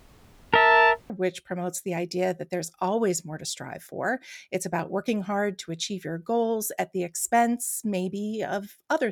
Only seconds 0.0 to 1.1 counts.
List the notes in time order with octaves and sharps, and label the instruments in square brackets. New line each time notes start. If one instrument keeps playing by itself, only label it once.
[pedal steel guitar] A#4 E5 [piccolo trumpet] A5